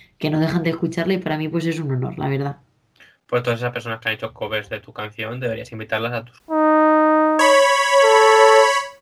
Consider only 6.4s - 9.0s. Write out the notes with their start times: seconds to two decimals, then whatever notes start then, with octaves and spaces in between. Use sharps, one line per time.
6.51 D#4
7.39 C#5 B5
8.04 A4